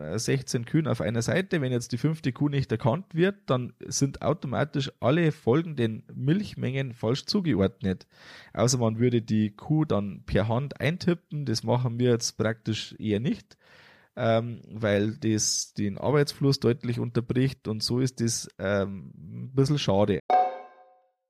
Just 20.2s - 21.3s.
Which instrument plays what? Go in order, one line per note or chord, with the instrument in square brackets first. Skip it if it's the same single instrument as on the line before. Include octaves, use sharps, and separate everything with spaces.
[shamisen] C5 F#5